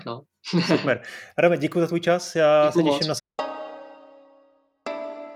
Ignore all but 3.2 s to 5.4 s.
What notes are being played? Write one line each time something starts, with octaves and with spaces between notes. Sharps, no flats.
C#4 D#4
D4 E4